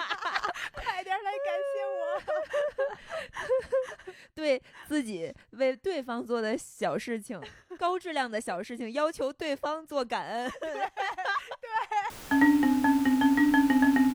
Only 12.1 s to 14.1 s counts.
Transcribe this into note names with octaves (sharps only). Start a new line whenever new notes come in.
C#4
D4
C4
C#4
C4
C#4
D4
C#4
C4
C#4
C4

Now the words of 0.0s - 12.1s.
快点来感谢我。对自己为对方做的小事情，高质量的小事情，要求对方做感恩。对